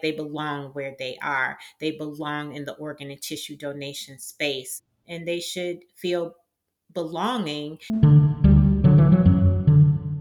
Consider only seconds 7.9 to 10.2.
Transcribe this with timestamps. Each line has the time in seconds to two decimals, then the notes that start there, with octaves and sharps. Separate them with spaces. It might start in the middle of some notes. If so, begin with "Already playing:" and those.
Already playing: A3
8.03 D3
8.44 D2 G3
8.84 D3 F#3
8.98 E3
9.12 F#3
9.25 F#2 F#3
9.67 D3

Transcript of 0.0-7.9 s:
they belong where they are. They belong in the organ and tissue donation space, and they should feel belonging